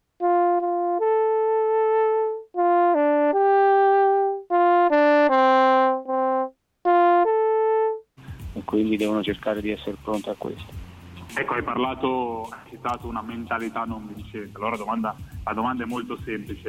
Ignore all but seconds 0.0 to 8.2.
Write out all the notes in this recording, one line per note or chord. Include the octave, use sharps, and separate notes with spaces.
F4
F4
A4
F4
D4
G4
F4
D4
C4
C4
F4
A4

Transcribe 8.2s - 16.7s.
e quindi devono cercare di essere pronti a questo. Ecco, hai parlato, hai citato una mentalità non vincente. Allora domanda, la domanda è molto semplice.